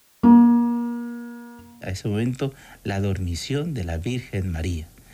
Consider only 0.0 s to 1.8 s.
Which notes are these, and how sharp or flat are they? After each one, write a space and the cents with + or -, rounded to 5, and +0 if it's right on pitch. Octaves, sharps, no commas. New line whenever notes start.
A#3 +35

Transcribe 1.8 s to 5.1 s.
a ese momento, la dormición de la Virgen María.